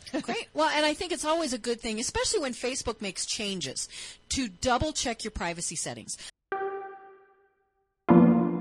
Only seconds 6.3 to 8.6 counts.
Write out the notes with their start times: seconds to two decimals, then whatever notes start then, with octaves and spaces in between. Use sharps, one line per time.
6.52 G4
8.09 F3 A#3 B3 D4 E4 F4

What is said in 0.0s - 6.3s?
Great. Well, and I think it's always a good thing, especially when Facebook makes changes, to double check your privacy settings.